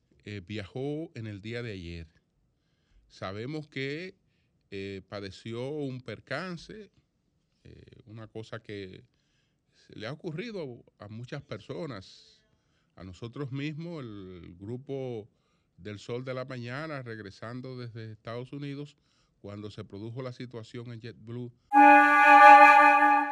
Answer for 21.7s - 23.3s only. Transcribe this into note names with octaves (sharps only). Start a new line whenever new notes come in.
D4 G#5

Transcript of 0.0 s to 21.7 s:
eh, viajó en el día de ayer. Sabemos que eh, padeció un percance, eh, una cosa que le ha ocurrido a muchas personas, a nosotros mismos, el grupo del sol de la mañana regresando desde Estados Unidos, cuando se produjo la situación en JetBlue